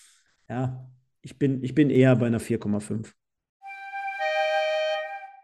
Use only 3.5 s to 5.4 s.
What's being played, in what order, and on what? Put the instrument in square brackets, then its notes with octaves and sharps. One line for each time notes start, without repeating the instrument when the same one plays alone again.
[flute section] G5
[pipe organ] D#5